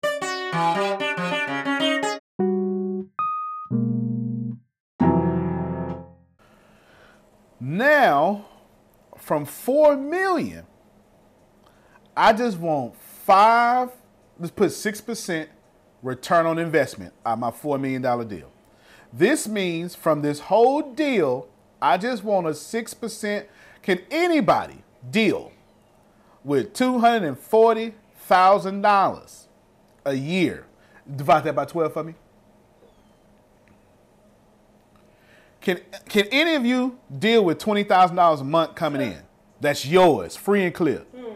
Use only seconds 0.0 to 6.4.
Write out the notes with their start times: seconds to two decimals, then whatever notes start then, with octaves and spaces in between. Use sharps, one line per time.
0.03 D5
0.21 F#4
0.52 E3
0.75 G3
1.00 D4
1.17 F3
1.31 D4
1.47 C#3
1.65 C#4
1.80 D#4
2.03 G#4
2.39 G3 F#4
3.19 D#6
3.71 B2 G#3 A#3
5.00 F2 C3 E3 F#3 A#5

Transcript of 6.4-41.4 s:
Now, from four million, I just want five. Let's put six percent return on investment on my four million dollar deal. This means from this whole deal, I just want a six percent. Can anybody deal with two hundred and forty thousand dollars a year? Divide that by twelve for me. Can can any of you deal with twenty thousand dollars a month coming in? That's yours, free and clear.